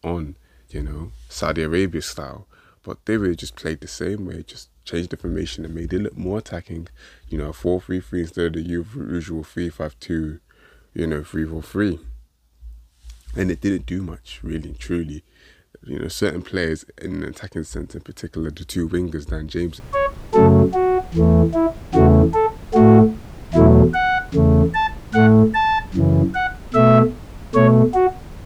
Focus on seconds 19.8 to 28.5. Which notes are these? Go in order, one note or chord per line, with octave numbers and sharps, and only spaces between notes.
C#5
F#2 C#3 F#3 A3 A4
F#4
E2 E3 A3
E4
E2 C#3 E3 A3 F#4
A4
A2 A3 F#4
E2 B2 F#3 A3 E4
F#5
E2 C#3 A3
A5
A2 A3 F#5
A5
F#2 C#3 E3
F#5
B2 A3 E5
B2 A3 C#5
F#4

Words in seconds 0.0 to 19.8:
on, you know, Saudi Arabia style. But they really just played the same way, just changed the formation and made it look more attacking. You know, 4 3 3 instead of the usual 3 5 2, you know, 3 4 3. And it didn't do much, really truly. You know, certain players in the attacking centre, in particular, the two wingers, Dan James